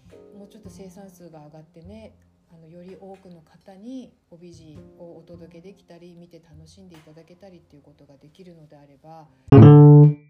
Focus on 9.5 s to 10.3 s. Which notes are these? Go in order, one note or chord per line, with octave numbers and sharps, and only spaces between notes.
C#3
A2
D3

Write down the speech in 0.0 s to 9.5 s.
もうちょっと生産数が上がってねあのより多くの方に帯地をお届けできたり見て楽しんでいただけたりっていうことができるのであれば